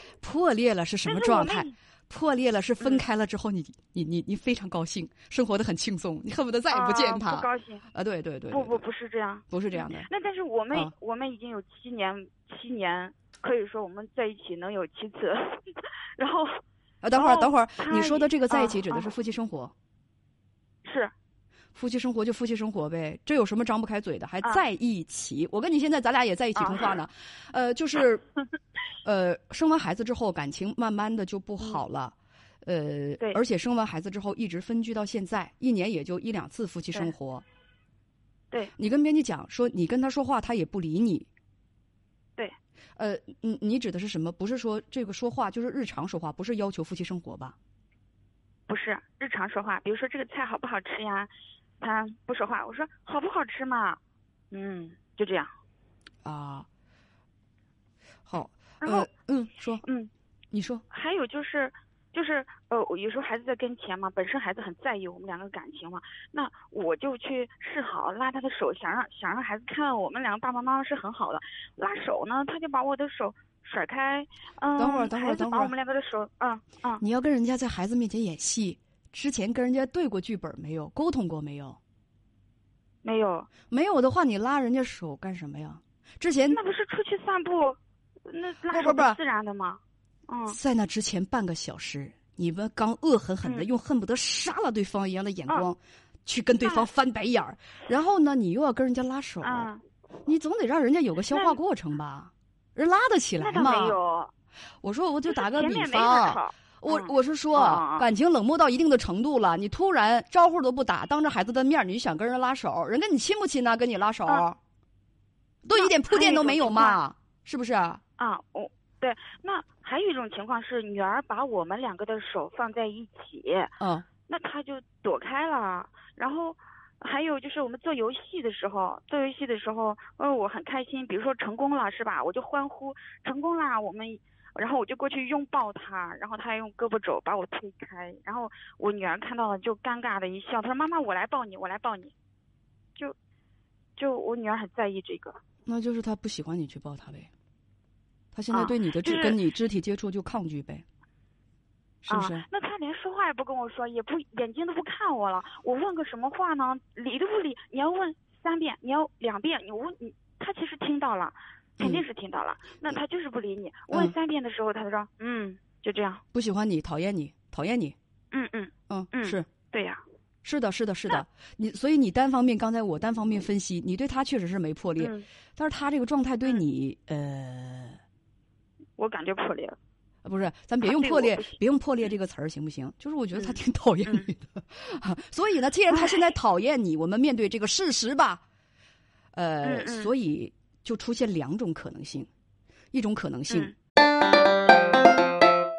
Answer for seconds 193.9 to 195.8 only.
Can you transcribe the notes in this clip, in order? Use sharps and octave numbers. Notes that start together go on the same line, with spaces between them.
D4 A5
G3
D5
G3
F3 G5
C4
F5
F3
F3 E5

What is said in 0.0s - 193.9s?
破裂了是什么状态？破裂了是分开了之后，你你你你非常高兴，生活的很轻松，你恨不得再也不见他。不高兴啊！对对对，不不不是这样，不是这样的。那但是我们我们已经有七年七年，可以说我们在一起能有七次，然后啊，等会儿等会儿，你说的这个在一起指的是夫妻生活？是。夫妻生活就夫妻生活呗，这有什么张不开嘴的？还在一起？我跟你现在咱俩也在一起通话呢，呃，就是，呃，生完孩子之后感情慢慢的就不好了，呃，对，而且生完孩子之后一直分居到现在，一年也就一两次夫妻生活。对，你跟编辑讲说你跟他说话他也不理你。对，呃，你你指的是什么？不是说这个说话就是日常说话，不是要求夫妻生活吧？不是日常说话，比如说这个菜好不好吃呀？他不说话，我说好不好吃嘛？嗯，就这样。啊，好。然后，嗯，说，嗯，你说。还有就是，就是呃，有时候孩子在跟前嘛，本身孩子很在意我们两个感情嘛，那我就去示好，拉他的手，想让想让孩子看我们两个爸爸妈妈是很好的。拉手呢，他就把我的手甩开。嗯，等会儿，等会儿，等会儿。把我们两个的手，嗯嗯。你要跟人家在孩子面前演戏。之前跟人家对过剧本没有？沟通过没有？没有。没有的话，你拉人家手干什么呀？之前那不是出去散步，那拉手不自然的吗？嗯。在那之前半个小时，你们刚恶狠狠的用恨不得杀了对方一样的眼光，去跟对方翻白眼儿，然后呢，你又要跟人家拉手，啊，你总得让人家有个消化过程吧？人拉得起来吗？没有，我说，我就打个比方，吵。我嗯我是说感情冷漠到一定的程度了，你突然招呼都不打，当着孩子的面，你就想跟人拉手，人跟你亲不亲呢？跟你拉手，嗯都一点铺垫都没有嘛？是不是？啊，我对，那还有一种情况是，女儿把我们两个的手放在一起，嗯那她就躲开了。然后还有就是我们做游戏的时候，做游戏的时候，呃，我很开心，比如说成功了是吧？我就欢呼成功啦，我们。然后我就过去拥抱他，然后她用胳膊肘把我推开，然后我女儿看到了就尴尬的一笑，她说：“妈妈，我来抱你，我来抱你。”就，就我女儿很在意这个。那就是他不喜欢你去抱他呗，他现在啊对你的肢、就是跟你肢体接触就抗拒呗，是不是？啊？那他连说话也不跟我说，也不眼睛都不看我了。我问个什么话呢？理都不理。你要问三遍，你要两遍，你问你，他其实听到了，肯定是听到了。那他就是不理你。问嗯三遍的时候，他就说嗯，就这样。不喜欢你，讨厌你，讨厌你，嗯嗯，嗯，嗯是对呀、是的，是的，是的。你所以你单方面，刚才我单方面分析，你对他确实是没破裂，嗯，但是他这个状态对你，呃。我感觉破裂了。啊，不是，咱别用破裂别用破裂这个词儿，行不行？就是我觉得他嗯挺讨厌你的，啊所以呢，既然他现在讨厌你，我们面对这个事实吧，呃，所以就出现两种可能性，一种可能性，嗯